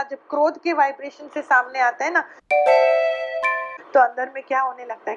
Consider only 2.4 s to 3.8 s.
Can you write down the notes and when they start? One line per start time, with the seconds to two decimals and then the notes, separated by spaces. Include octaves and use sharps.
2.51 D5 F#5 D7
2.66 C5 E5 A5 C#7
3.43 C6 A6 D7